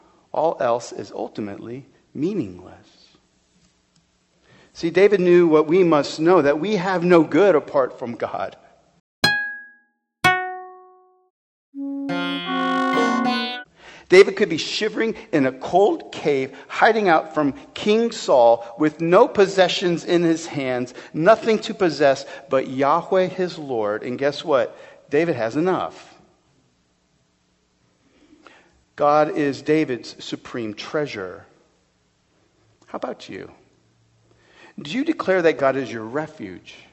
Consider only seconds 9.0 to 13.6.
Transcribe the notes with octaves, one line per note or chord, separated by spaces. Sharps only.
G#5
F#4
C#4
F3
C4 F#4
F#2 A#3 D4 C6
B3